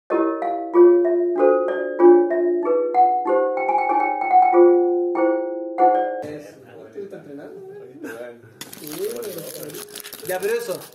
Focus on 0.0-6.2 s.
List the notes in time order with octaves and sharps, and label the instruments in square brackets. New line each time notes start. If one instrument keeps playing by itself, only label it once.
[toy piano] E4 G4 A#4 C#5 D#5
F5
F4 G#4 C#5
E5
D4 F#4 A4 C5
D5
D4 F4 G#4 C#5
E5
D#4 G#4 B4
F#5
D#4 G4 C5
G5
G#5
G5
D#4 G#4 C#5 G#5
G5
G5
F#5
G5
F4 G#4 C5
E4 G#4 C5 G5
D#4 G#4 C5 F#5
D5